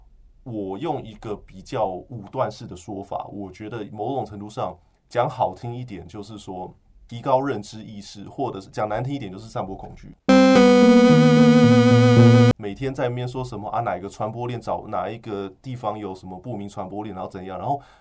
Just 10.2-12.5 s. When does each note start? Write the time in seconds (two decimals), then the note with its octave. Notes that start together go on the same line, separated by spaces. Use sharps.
10.28 G3 C4
10.55 G3 B3
10.82 A#3
11.09 D#3
11.37 A#3
11.63 A#2
11.91 A#2
12.17 A#2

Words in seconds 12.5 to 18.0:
每天在那边说什么啊，哪一个传播链找哪一个地方有什么不明传播链，然后怎样，然后